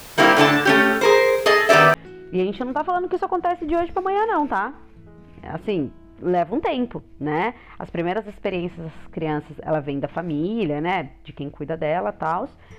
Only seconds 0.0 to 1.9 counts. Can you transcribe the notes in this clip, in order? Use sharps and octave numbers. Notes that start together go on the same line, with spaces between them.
G3 A#3 C4 E4 G4
A2 D3 E4 A5
A3 C#4 G4
G#4 A#4 C5
G#4 A4 D#5
D#3 B3 G4 D5 E5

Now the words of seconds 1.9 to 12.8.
e a gente não tá falando que isso acontece de hoje para amanhã, não, tá? Assim, leva um tempo, né? As primeiras experiências das crianças, ela vem da família, né? De quem cuida dela, tal.